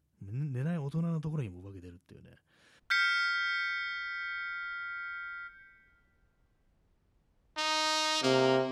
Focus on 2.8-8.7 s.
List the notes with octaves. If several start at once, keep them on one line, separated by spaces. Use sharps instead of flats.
F6 G6 B6 C#7
D#4
C3 A#3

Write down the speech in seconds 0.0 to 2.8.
寝ない大人のところにもお化け出るっていうね、